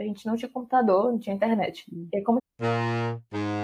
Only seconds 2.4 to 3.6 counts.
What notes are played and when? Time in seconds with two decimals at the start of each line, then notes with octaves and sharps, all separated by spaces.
2.61 A#2
3.33 G#2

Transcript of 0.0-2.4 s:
gente não tinha computador, não tinha internet. E como